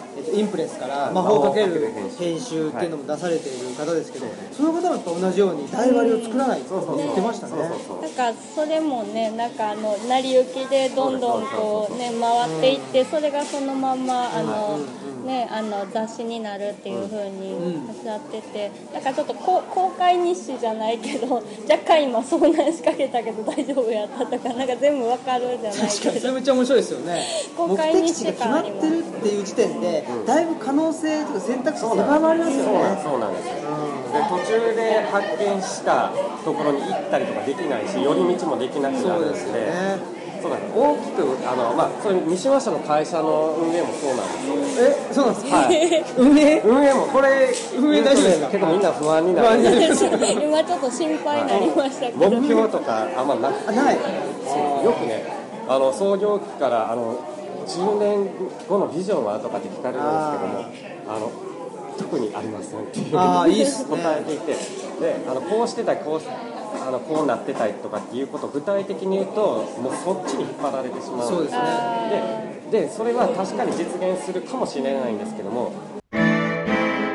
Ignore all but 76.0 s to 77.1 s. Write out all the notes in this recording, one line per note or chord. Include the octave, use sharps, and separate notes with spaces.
E3 A3 D4 D5
G#3 A3 C4 D4 E4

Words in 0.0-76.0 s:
えっと、インプレスからはい。魔法をかける編集。っていうのも出されている方ですけど、その方もやっぱ同じように台割りを作らないって言ってましたね。そうそうそうなんかそれもねなんかあの成り行きでどんどんこうね回っていってそれがそのまんまあのねあの雑誌になるっていう風におっしゃっててなんかちょっと公開日誌じゃないけど若干今遭難しかけたけど大丈夫やったとかなんか全部わかるじゃない確かけどにそれめっちゃ面白いですよね。公目開日誌的地が決まってるっていう時点で、だいぶ可能性とか選択肢そうなん狭まりますよそうなんねそうなんですよ、で途中で発見したところに行ったりとかできないし寄り道もできなくなそうるんで。ですよねそうなんです大きくあの、まあ、それ三島社の会社の運営もそうなんですよえそうなんですか、はい。運営？運営もこれ運営大丈夫ですか？結構みんな不安になる。不安になります今ちょっと心配になりましたけど。目標とかあんまなくない。よくねあの創業期からあの 10年 後のビジョンはとかって聞かれるんですけどもあの特にありませんっていうあーいいっすね。答えていて。であのこうしてたりこうあのこうなってたりとかっていうことを具体的に言うともうそっちに引っ張られてしまそうですね。ででそれは確かに実現するかもしれないんですけども